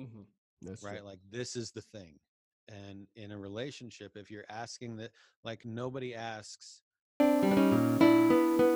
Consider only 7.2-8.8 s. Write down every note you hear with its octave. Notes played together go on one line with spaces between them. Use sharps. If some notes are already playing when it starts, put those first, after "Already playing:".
Already playing: C4 D4
G3
D4
C#4 D#4
A#2
A#2 D4 E4
B3
B3